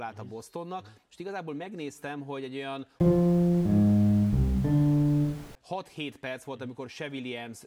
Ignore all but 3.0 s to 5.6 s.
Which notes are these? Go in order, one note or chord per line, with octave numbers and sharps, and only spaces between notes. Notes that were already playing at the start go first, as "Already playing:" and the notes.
F3
G#2
C2
D3